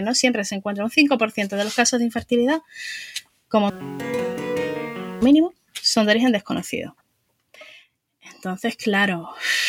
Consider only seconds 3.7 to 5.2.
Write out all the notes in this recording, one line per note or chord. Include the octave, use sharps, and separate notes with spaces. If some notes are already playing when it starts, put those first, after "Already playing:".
Already playing: F#3
C#3
A#3 B4
B4
F#3 A#4
D3 B4
D#4 A#4
A#3
F#3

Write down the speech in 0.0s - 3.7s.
no siempre se encuentra un 5% de los casos de infertilidad, como